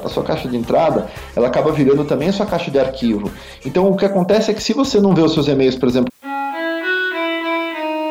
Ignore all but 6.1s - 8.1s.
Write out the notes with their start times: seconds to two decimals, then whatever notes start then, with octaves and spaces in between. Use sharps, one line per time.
6.23 C#4
6.53 E4
6.82 F#4
7.13 E4
7.42 E4
7.73 D#4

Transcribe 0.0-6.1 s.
Para sua caixa de entrada, ela acaba virando também a sua caixa de arquivo. Então, o que acontece é que se você não vê os seus e-mails, por exemplo,